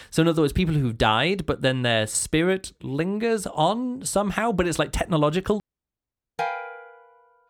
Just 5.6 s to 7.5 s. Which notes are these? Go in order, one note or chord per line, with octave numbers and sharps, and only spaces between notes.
A#4 B4 F5 G5 G#5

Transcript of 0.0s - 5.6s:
So in other words, people who've died, but then their spirit lingers on somehow. But it's like technological.